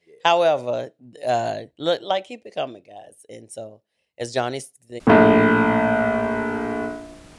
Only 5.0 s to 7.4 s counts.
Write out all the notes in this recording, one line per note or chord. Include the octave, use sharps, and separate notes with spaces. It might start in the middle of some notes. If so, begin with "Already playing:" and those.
A#1 A2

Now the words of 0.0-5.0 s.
Yeah. However, uh, look, like keep it coming, guys. And so, as Johnny, the